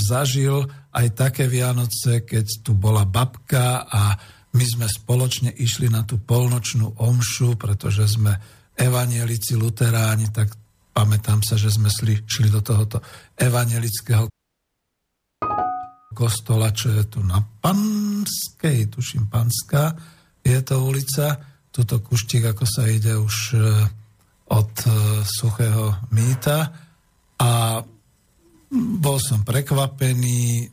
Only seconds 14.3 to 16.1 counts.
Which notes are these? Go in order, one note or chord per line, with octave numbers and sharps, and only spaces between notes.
D#6
G#5
F#5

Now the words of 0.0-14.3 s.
zažil aj také Vianoce, keď tu bola babka a my sme spoločne išli na tú polnočnú omšu, pretože sme evanielici, luteráni, tak pamätám sa, že sme šli, šli do tohoto evanielického